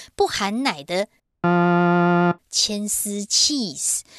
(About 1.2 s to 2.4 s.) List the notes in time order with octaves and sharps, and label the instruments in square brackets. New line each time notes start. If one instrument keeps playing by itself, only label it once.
[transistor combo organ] F3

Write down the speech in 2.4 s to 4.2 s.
千丝 cheese，